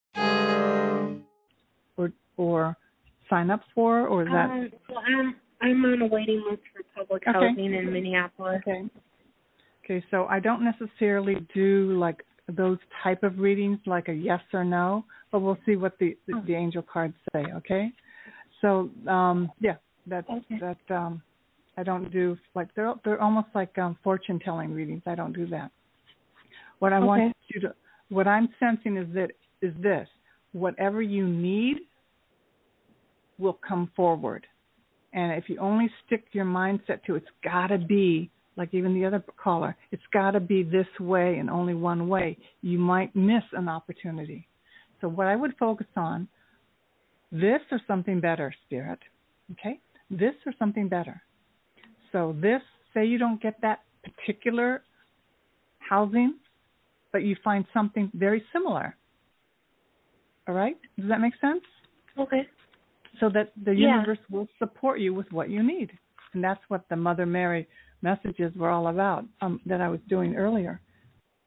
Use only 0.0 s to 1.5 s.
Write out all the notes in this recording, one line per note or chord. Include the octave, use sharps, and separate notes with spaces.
G2 D3 G#3 D4 G#4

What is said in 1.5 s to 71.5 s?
or or sign up for, or is that? Um, well, I'm I'm on a waiting list for public Okay. housing in Minneapolis. Okay. Okay, so I don't necessarily do like those type of readings, like a yes or no, but we'll see what the the, the angel cards say. Okay. So um, yeah, that's Okay. that. Um, I don't do like they're they're almost like um, fortune telling readings. I don't do that. What I want you to, what I'm sensing is that is this: whatever you need will come forward. And if you only stick your mindset to it's got to be, like even the other caller, it's got to be this way and only one way, you might miss an opportunity. So what I would focus on, this or something better, Spirit. Okay? This or something better. So this, say you don't get that particular housing, but you find something very similar. All right? Does that make sense? Okay. so that the Yeah. universe will support you with what you need. And that's what the Mother Mary messages were all about um, that I was doing earlier.